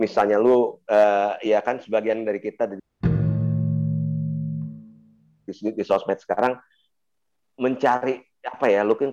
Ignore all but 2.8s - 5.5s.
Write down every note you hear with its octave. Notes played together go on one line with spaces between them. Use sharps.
A2 D#3